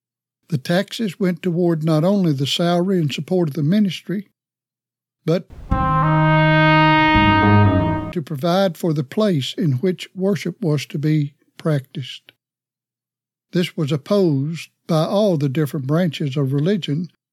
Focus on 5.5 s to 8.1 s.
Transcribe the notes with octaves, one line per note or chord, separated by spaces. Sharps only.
D#3 C4
D#4
A2
G#2
F#2
G#2
F#2 D#4
E2